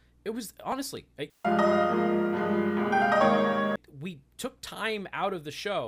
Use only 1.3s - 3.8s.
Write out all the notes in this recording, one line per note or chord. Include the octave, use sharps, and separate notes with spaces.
G2 F3 G#3 F5
D#5
F5
G#2 F3 A#3
G2 F3 G#3
C2 A#2 G#3
G5
F5
D#5
G#2 D#3 A#3 C#5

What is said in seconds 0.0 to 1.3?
it was honestly